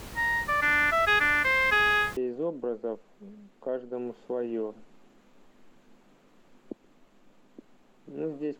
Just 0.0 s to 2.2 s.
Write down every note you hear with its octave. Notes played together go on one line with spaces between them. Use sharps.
A#5
D5
D4
E5
G#4
D4
C5
G#4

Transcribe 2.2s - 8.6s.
из образов, каждому свое. Ну, здесь